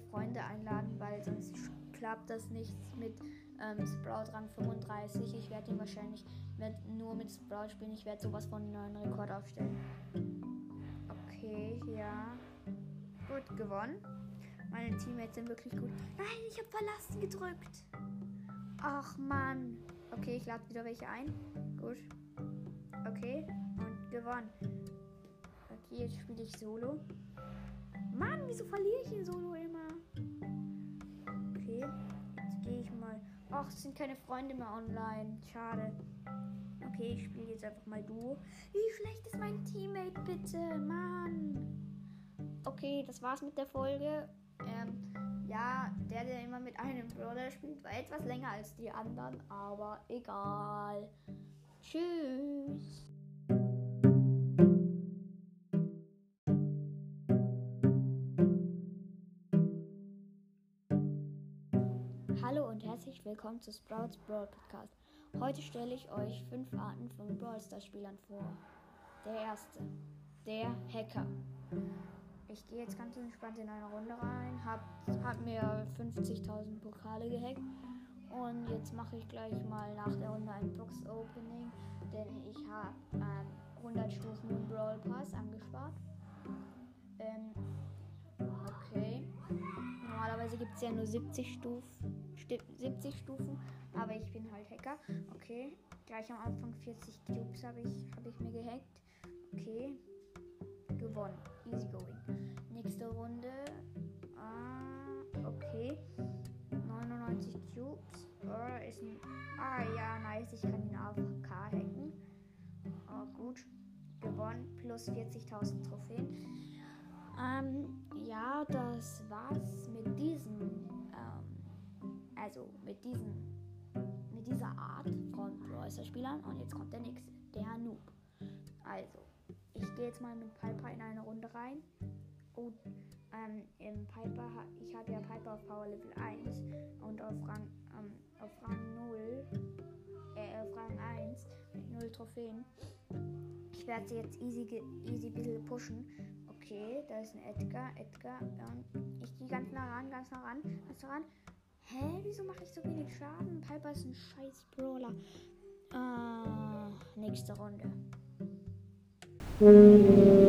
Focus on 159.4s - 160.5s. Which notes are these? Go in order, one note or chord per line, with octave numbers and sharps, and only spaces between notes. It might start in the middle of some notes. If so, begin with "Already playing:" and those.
C3 G3 G#3 A#3
A#2 F3 G3 G#3 C4